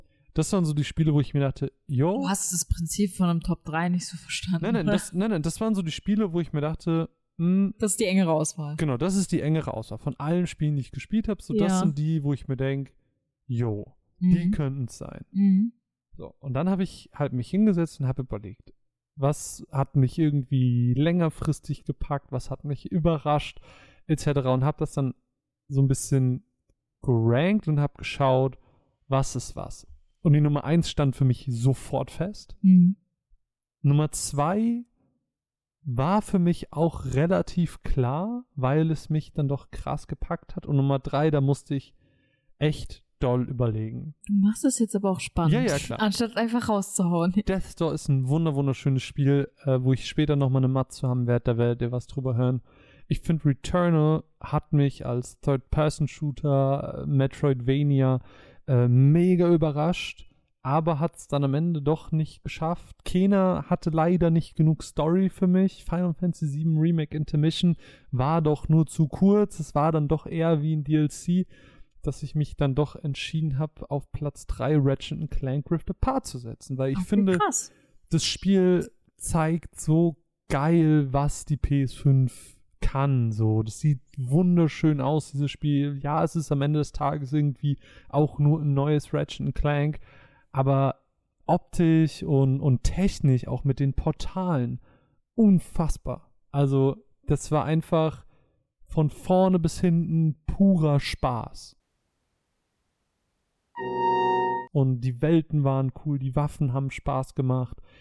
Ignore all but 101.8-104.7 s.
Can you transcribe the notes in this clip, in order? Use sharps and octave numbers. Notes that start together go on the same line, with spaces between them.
C2 B2 F#4 A#5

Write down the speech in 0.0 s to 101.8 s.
Das waren so die Spiele, wo ich mir dachte, yo. Du hast das Prinzip von einem Top 3 nicht so verstanden. Nein, nein, das, nein, nein, das waren so die Spiele, wo ich mir dachte, mh, hm, Das ist die engere Auswahl. Genau, das ist die engere Auswahl. Von allen Spielen, die ich gespielt habe, so ja. das sind die, wo ich mir denke, yo, mhm. die könnten es sein. Mhm. So, und dann habe ich halt mich hingesetzt und habe überlegt, was hat mich irgendwie längerfristig gepackt, was hat mich überrascht, etc. Und habe das dann so ein bisschen gerankt und habe geschaut, was ist was. Und die Nummer eins stand für mich sofort fest. Mhm. Nummer zwei war für mich auch relativ klar, weil es mich dann doch krass gepackt hat. Und Nummer drei, da musste ich echt doll überlegen. Du machst es jetzt aber auch spannend. Ja, ja, klar. Anstatt einfach rauszuhauen. Death Store ist ein wunder wunderschönes Spiel, äh, wo ich später noch mal eine Matze haben werde, da werdet ihr was drüber hören. Ich finde Returnal hat mich als Third-Person-Shooter, äh, Metroidvania äh, mega überrascht, aber hat es dann am Ende doch nicht geschafft. Kena hatte leider nicht genug Story für mich. Final Fantasy VII Remake Intermission war doch nur zu kurz. Es war dann doch eher wie ein DLC, dass ich mich dann doch entschieden habe, auf Platz 3 Ratchet Clank Rift Apart zu setzen, weil ich okay, finde, krass. das Spiel zeigt so geil, was die PS5 kann. So, das sieht wunderschön aus, dieses Spiel. Ja, es ist am Ende des Tages irgendwie auch nur ein neues Ratchet Clank, aber optisch und, und technisch, auch mit den Portalen, unfassbar. Also, das war einfach von vorne bis hinten purer Spaß.